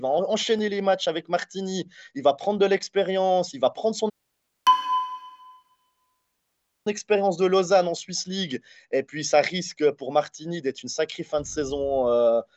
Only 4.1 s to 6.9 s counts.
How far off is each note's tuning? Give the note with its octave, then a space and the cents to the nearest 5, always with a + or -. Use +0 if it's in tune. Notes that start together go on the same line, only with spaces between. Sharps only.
B5 +40